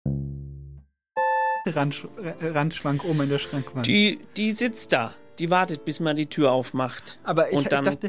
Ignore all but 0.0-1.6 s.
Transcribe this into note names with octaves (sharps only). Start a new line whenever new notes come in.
C#2
C5 A5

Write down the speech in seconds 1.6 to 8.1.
die Randsch Randschwank-Oma in der Schrankwand? Die, die sitzt da. Die wartet, bis man die Tür aufmacht. Aber ich, und dann ich dachte,